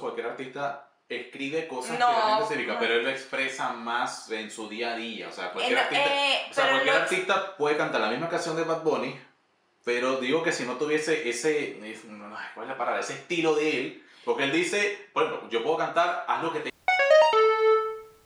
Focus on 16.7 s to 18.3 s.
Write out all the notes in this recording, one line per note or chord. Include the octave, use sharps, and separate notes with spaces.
F#5
C#5
D#5
A#5
A4